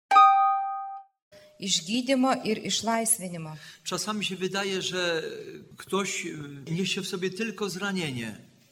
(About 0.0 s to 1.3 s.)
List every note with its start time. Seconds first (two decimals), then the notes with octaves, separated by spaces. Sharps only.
0.11 G5 D#6